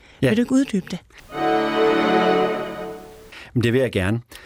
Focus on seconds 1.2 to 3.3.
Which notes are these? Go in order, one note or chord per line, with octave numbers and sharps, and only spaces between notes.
D3 F#3 A3 E4 D#5 F#5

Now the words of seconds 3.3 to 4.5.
Men det vil jeg gerne.